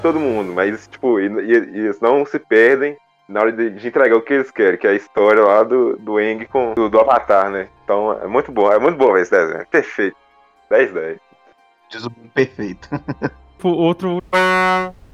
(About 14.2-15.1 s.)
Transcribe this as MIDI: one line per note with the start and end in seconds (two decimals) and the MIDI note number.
14.33 14.83 54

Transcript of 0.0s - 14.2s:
todo mundo, mas, tipo, e, e eles não se perdem na hora de, de, entregar o que eles querem, que é a história lá do, do Eng com do, do Avatar, né? Então é muito bom, é muito bom esse desenho. Perfeito. 10 10. perfeito. Outro